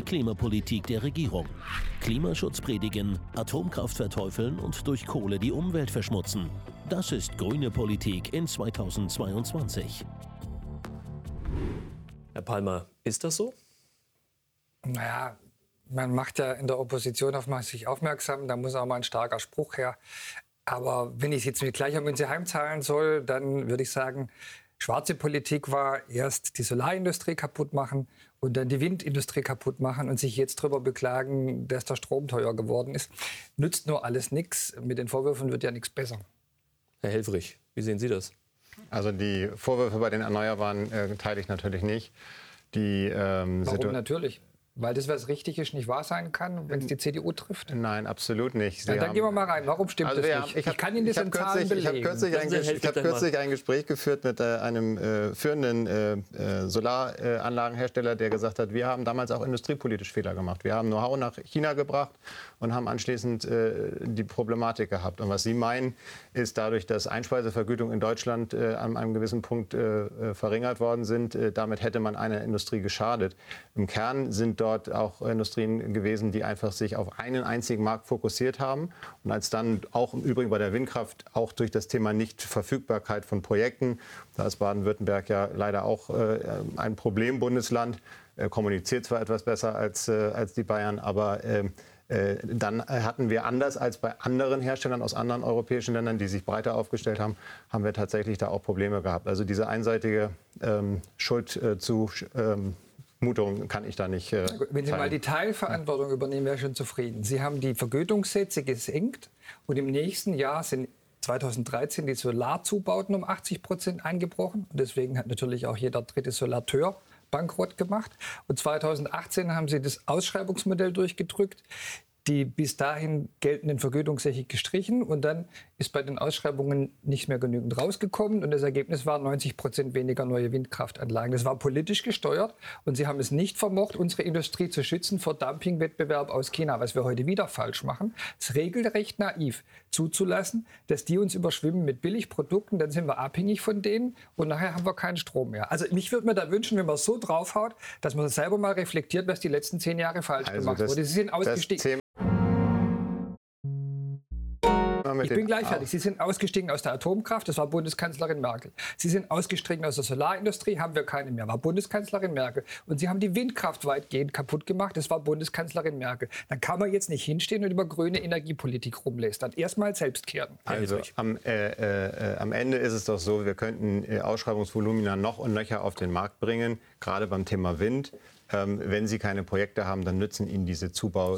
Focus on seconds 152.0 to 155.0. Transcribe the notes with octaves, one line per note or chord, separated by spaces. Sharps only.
G#1 F2 F#3 A#3 C4
C#3
A#1
F#1 D#3 F#3 G#3 F#4 A#4